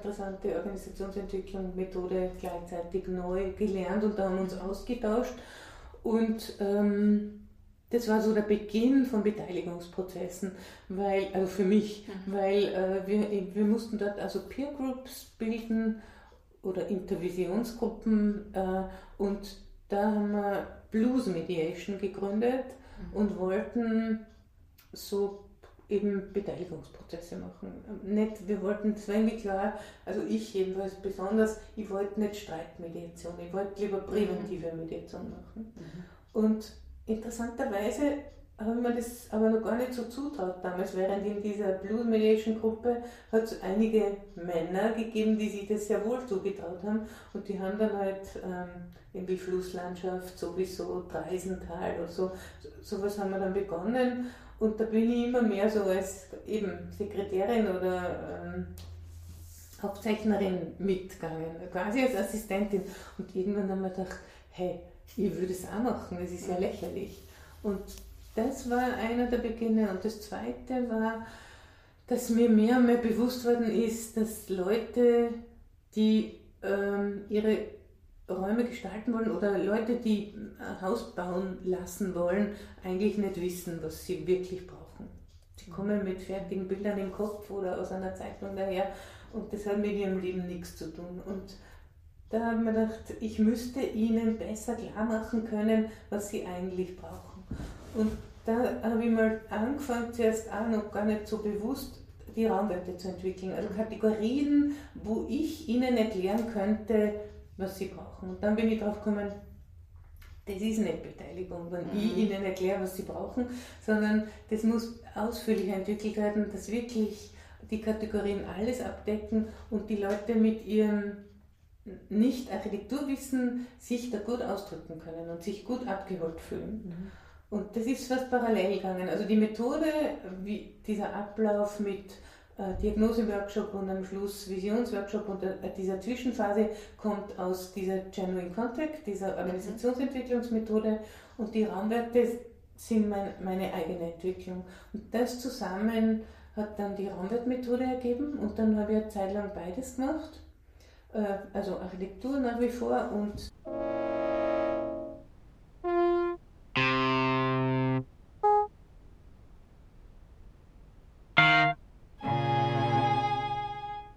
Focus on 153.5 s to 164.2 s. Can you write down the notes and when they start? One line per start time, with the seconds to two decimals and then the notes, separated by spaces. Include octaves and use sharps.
153.67 A#2 C#4 E4 D#5
155.85 F4
156.77 C3
158.44 G#4
161.38 D#3 F5
162.23 A#2 C#3 G#4 G#5